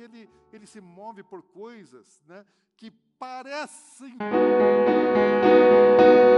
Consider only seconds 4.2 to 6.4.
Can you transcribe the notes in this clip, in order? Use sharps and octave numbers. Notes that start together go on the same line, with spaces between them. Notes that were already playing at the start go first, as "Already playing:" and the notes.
Already playing: G#3
B3 D#4 F#4
G#3
B3 D#4 F#4
G#3
B3 D#4 F#4
G#3
B3 D#4 F#4